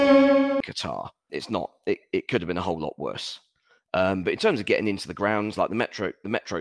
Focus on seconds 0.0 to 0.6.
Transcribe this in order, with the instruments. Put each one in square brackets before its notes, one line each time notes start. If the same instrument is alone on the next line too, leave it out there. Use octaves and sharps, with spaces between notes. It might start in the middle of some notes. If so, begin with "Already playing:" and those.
Already playing: [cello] C#4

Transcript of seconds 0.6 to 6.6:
Qatar, it's not it, it could have been a whole lot worse. Um, but in terms of getting into the grounds, like the metro, the metro